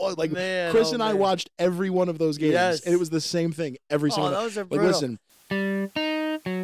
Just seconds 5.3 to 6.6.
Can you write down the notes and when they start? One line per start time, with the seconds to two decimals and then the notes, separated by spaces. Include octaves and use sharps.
5.51 G3
5.96 D#4
6.46 F#3